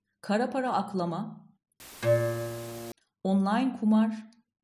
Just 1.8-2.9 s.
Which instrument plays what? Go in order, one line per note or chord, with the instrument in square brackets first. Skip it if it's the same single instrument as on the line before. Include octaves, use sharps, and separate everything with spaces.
[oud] A#2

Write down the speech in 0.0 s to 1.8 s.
kara para aklama,